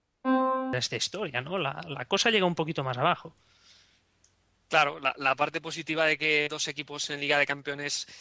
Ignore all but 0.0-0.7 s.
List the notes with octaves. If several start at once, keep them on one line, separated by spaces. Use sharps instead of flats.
C4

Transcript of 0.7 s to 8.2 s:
a esta historia, ¿no? La cosa llega un poquito más abajo. Claro, la, parte positiva de que dos equipos en Liga de Campeones